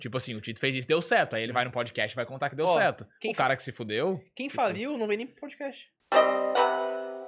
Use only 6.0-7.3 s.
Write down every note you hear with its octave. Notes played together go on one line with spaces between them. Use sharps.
G3 C4 D#5
C3 B4 F#5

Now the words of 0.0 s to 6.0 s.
Tipo assim, o Tito fez isso, deu certo. Aí ele vai no podcast e vai contar que deu Ó, certo. quem o cara que se fudeu, Quem faliu não vem nem pro podcast.